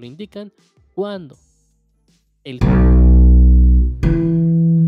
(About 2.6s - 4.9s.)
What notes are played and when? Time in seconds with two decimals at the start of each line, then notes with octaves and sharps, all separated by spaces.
2.61 B1
4.03 E3